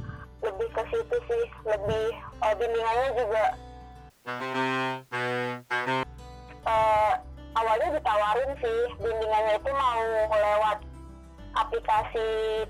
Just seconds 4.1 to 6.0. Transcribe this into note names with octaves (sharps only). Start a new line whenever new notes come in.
B2
C3
C3
B2
B2
C3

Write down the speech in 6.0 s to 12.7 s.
uh, awalnya ditawarin sih. Bimbingannya itu mau lewat aplikasi